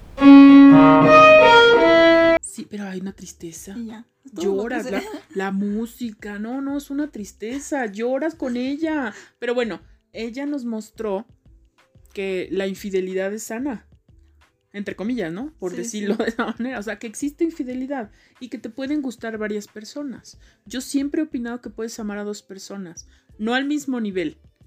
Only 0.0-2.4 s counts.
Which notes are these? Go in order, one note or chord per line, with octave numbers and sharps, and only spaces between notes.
C#4
D#3
D#5
A#4
E4